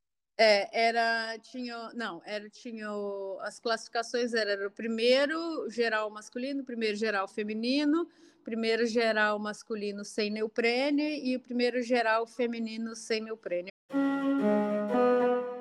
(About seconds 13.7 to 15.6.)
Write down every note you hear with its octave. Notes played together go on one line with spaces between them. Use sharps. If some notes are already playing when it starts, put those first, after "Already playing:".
C#4
G#3
B3